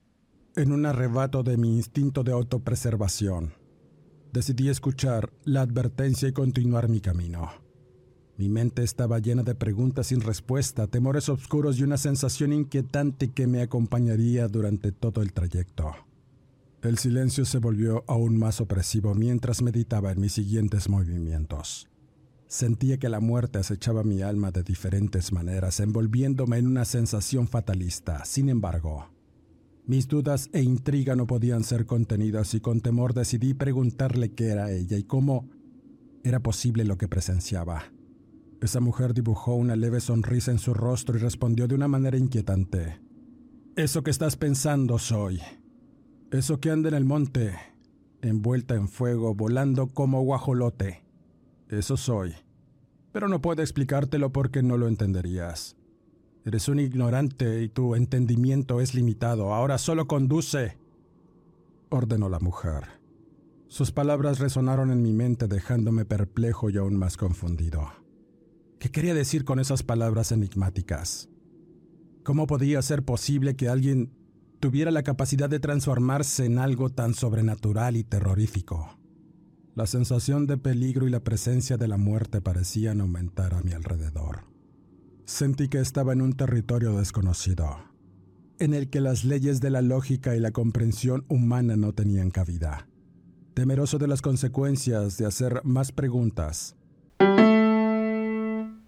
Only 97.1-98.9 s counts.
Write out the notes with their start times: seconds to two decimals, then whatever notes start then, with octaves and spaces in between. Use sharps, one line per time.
97.20 G3
97.38 A3